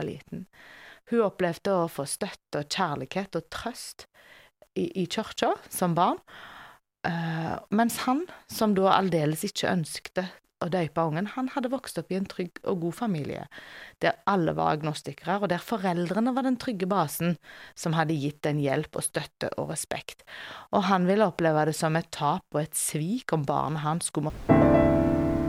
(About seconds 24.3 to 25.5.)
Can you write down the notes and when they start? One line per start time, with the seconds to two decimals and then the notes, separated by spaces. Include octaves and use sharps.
24.49 E2 D3 A3 C4 E5
24.62 D5
24.74 E5